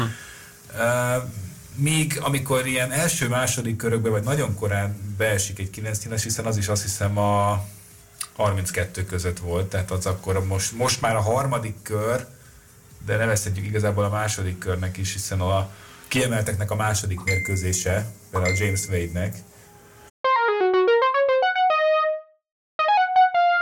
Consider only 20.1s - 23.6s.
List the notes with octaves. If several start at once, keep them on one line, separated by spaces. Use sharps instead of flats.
C5
A#4
G#4
F#4
F#4
A#4
C5
C#5
C5
F#5
F#5
D#5
D#5
G#5
F#5
F#5
F5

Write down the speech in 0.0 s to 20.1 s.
Uh, míg amikor ilyen első-második körökbe, vagy nagyon korán beesik egy 9 es hiszen az is azt hiszem a 32 között volt, tehát az akkor most, most már a harmadik kör, de nevezhetjük igazából a második körnek is, hiszen a kiemelteknek a második mérkőzése, például a James Wade-nek,